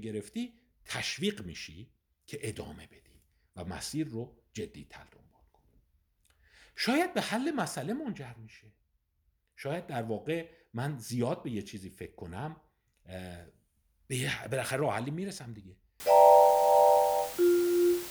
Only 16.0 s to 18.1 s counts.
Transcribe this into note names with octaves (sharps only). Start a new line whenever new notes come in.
B4 D5 E5 G5 A5 A#5
F4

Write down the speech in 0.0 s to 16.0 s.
گرفتی تشویق میشی که ادامه بدی و مسیر رو جدی تل دنبال کنی شاید به حل مسئله منجر میشه. شاید در واقع من زیاد به یه چیزی فکر کنم به بالاخره راه حلی می‌رسم دیگه.